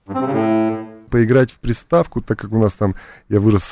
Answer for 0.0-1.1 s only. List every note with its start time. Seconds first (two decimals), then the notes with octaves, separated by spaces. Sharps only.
0.09 G2
0.14 C4
0.20 C3
0.26 C#3
0.32 A2